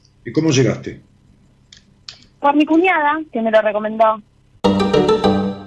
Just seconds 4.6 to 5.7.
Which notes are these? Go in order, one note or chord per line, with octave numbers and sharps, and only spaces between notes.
G2 A#4 A#5
G4 G5
D3 F#3 A#4 A#5
A4 A5
G2 G4 G5